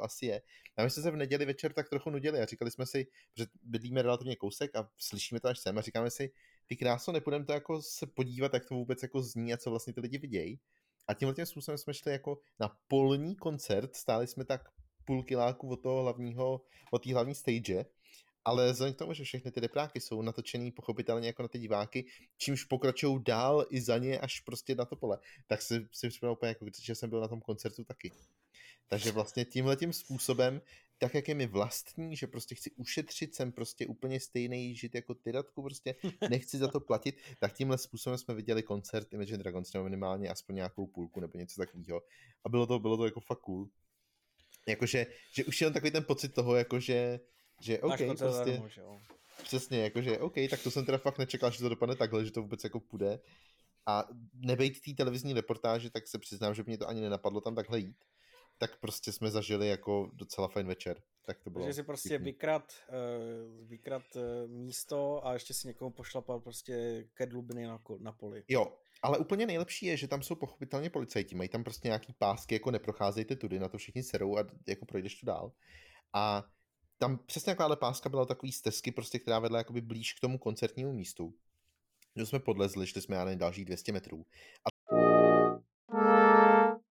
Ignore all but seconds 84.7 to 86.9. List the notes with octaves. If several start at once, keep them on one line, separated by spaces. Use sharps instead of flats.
A#1 F#4 G#4 D#5
G#3 A#3 A4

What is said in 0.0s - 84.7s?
asi je. A my jsme se v neděli večer tak trochu nudili a říkali jsme si, že bydlíme relativně kousek a slyšíme to až sem a říkáme si, ty krásno, nepůjdeme to jako se podívat, jak to vůbec jako zní a co vlastně ty lidi vidějí. A tímhle tím způsobem jsme šli jako na polní koncert, stáli jsme tak půl kiláku od toho hlavního, od té hlavní stage ale vzhledem k tomu, že všechny ty repráky jsou natočený pochopitelně jako na ty diváky, čímž pokračují dál i za ně až prostě na to pole, tak si, si připadal úplně jako že jsem byl na tom koncertu taky. Takže vlastně tímhle tím způsobem, tak jak je mi vlastní, že prostě chci ušetřit, jsem prostě úplně stejný žít jako ty Radku, prostě nechci za to platit, tak tímhle způsobem jsme viděli koncert Imagine Dragons, nebo minimálně aspoň nějakou půlku nebo něco takového. A bylo to, bylo to jako fakt cool. Jakože, že už jen takový ten pocit toho, jakože že OK, prostě, darmo, že jo. přesně, jakože OK, tak to jsem teda fakt nečekal, že to dopadne takhle, že to vůbec jako půjde. A nebejt té televizní reportáže, tak se přiznám, že mě to ani nenapadlo tam takhle jít. Tak prostě jsme zažili jako docela fajn večer. Tak to bylo. Takže si prostě vykrat, uh, vykrat uh, místo a ještě si někomu pošlapal prostě ke dlubiny na, na poli. Jo, ale úplně nejlepší je, že tam jsou pochopitelně policajti, mají tam prostě nějaký pásky, jako neprocházejte tudy, na to všichni serou a jako projdeš tu dál. A tam přesně takováhle páska byla takový stezky, prostě, která vedla jakoby blíž k tomu koncertnímu místu. Že jsme podlezli, šli jsme já dalších 200 metrů. A